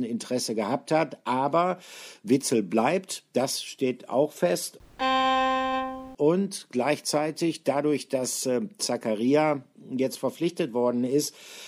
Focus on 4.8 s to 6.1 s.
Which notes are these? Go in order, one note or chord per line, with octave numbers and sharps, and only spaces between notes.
C4